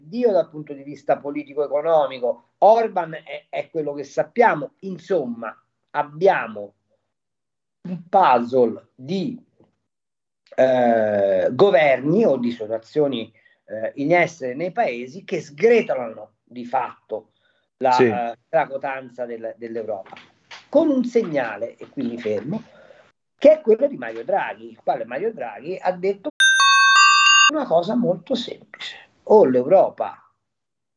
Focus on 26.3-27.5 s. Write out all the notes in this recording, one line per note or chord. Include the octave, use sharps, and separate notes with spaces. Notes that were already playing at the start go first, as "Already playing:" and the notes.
G6
C#6
D6
F7